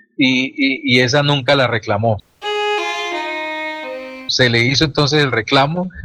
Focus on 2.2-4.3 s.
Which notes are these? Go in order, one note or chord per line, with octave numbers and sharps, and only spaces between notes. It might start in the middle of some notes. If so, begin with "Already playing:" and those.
G#4
F4
D#4
C4